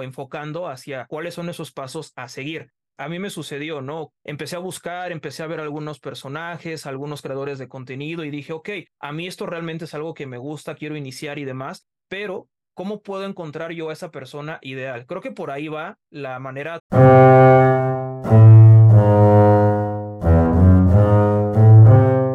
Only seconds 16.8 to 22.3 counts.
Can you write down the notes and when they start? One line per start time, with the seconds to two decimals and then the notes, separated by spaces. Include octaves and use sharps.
16.93 C3
18.25 A2
18.90 G#2
20.22 E2
20.55 F#2
20.89 G#2
21.54 A2
21.87 C3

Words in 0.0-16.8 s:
enfocando hacia cuáles son esos pasos a seguir. A mí me sucedió, ¿no? Empecé a buscar, empecé a ver algunos personajes, algunos creadores de contenido y dije, ok, a mí esto realmente es algo que me gusta, quiero iniciar y demás, pero ¿cómo puedo encontrar yo a esa persona ideal? Creo que por ahí va la manera